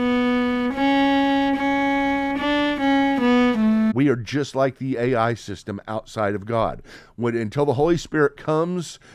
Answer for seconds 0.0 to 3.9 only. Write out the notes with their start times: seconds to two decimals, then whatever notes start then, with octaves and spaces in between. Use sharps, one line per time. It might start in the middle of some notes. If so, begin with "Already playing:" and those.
Already playing: B3
0.74 C#4
1.56 C#4
2.38 D4
2.80 C#4
3.21 B3
3.62 A3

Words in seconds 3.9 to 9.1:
We are just like the ai system outside of god. When until the holy spirit comes